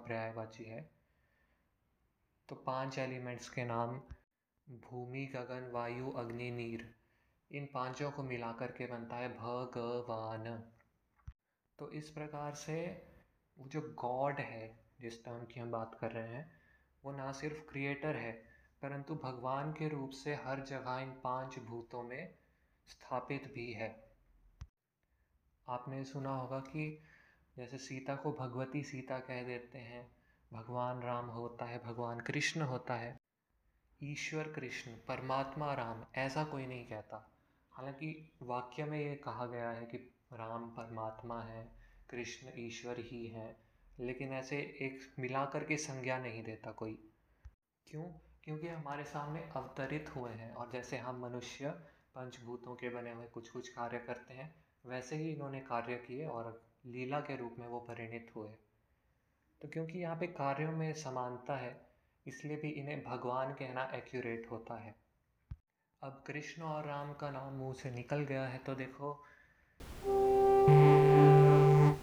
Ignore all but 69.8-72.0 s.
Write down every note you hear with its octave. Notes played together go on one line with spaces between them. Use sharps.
F#2 C3 G4
D3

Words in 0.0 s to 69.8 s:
पर्यायवाची है। तो पाँच एलिमेंट्स के नाम, भूमि, गगन, वायु, अग्नि, नीर, इन पाँचों को मिलाकर के बनता है भगवान तो इस प्रकार से वो जो गॉड है, जिस टर्म की हम बात कर रहे हैं, वो ना सिर्फ़ क्रिएटर है, परंतु भगवान के रूप से हर जगह इन पाँच भूतों में स्थापित भी है। आपने सुना होगा कि जैसे सीता को भगवती सीता कह देते हैं, भगवान राम होता है, भगवान कृष्ण होता है, ईश्वर कृष्ण, परमात्मा राम, ऐसा कोई नहीं कहता। हालाँकि वाक्य में ये कहा गया है कि राम परमात्मा है कृष्ण ईश्वर ही है, लेकिन ऐसे एक मिला कर के संज्ञा नहीं देता कोई। क्यों? क्योंकि हमारे सामने अवतरित हुए हैं, और जैसे हम मनुष्य पंचभूतों के बने हुए कुछ कुछ कार्य करते हैं, वैसे ही इन्होंने कार्य किए और लीला के रूप में वो परिणित हुए। तो क्योंकि यहाँ पे कार्यों में समानता है, इसलिए भी इन्हें भगवान कहना एक्यूरेट होता है। अब कृष्ण और राम का नाम मुँह से निकल गया है तो देखो